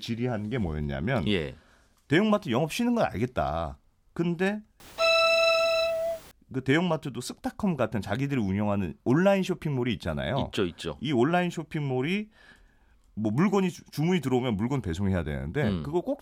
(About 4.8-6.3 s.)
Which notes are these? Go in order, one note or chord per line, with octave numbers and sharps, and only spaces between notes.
E5 E6